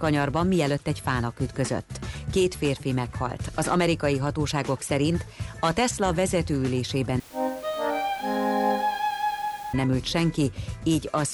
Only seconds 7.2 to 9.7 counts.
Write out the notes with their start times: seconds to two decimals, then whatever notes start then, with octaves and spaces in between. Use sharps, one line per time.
7.33 C4 D#4
7.63 D#5
7.76 A#3 D4
7.92 G5
8.20 G#3 C4 G#5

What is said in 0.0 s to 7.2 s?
kanyarban, mielőtt egy fának ütközött. Két férfi meghalt. Az amerikai hatóságok szerint a Tesla vezetőülésében